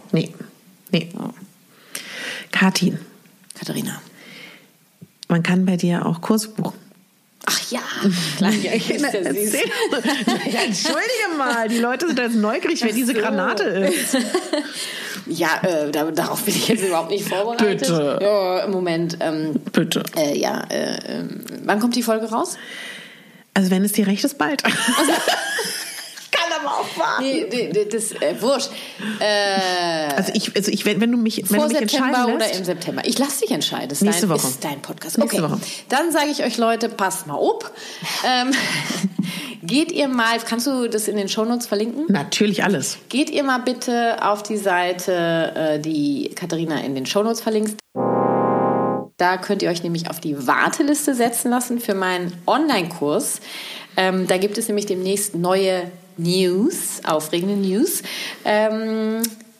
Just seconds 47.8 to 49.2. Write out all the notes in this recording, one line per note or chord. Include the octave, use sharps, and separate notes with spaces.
B2 E3 G3 G#3 A#3 C4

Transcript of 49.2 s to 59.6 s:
Da könnt ihr euch nämlich auf die Warteliste setzen lassen für meinen Online-Kurs. Ähm, da gibt es nämlich demnächst neue News, aufregende News. Ähm,